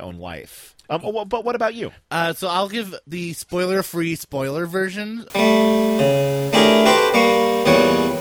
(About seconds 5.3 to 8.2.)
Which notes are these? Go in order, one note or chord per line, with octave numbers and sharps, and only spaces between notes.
G3 A3
C#3
A3 D4 E4 G4 G#4 A#4
F#4 G4 A4 B4 C5 G5
G3 A#3 C#6
E2 A#2 G3 C#5 F#5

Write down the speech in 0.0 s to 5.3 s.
own life. Um, but what about you? Uh, so I'll give the spoiler-free spoiler version.